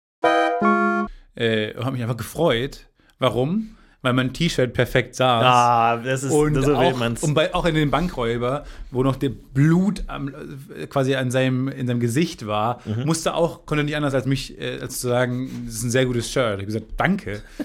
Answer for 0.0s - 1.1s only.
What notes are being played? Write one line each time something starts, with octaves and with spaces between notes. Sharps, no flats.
E4 B4 D#5 F5 G5
G#3 F4 C#6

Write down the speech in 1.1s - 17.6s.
äh, und habe mich einfach gefreut. Warum? Weil mein T-Shirt perfekt saß. Ah, das ist Und, so will auch, man's. und bei, auch in den Bankräuber, wo noch der Blut am, äh, quasi an seinem, in seinem Gesicht war, Mhm. musste auch, konnte nicht anders als mich äh, als zu sagen, das ist ein sehr gutes Shirt. Ich habe gesagt, danke.